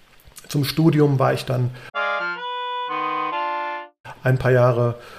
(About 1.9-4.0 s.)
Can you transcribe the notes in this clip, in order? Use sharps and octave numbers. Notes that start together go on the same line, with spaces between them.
G#3 D5 F5
F3 F6
B4
D#3 B3 C6
D4 F4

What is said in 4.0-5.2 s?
ein paar Jahre